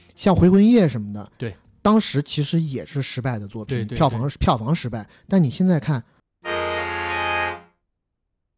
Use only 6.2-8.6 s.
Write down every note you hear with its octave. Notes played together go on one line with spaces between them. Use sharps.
F2 F3 G#3 A#4 D#5
C#5 F5
D#5 G#5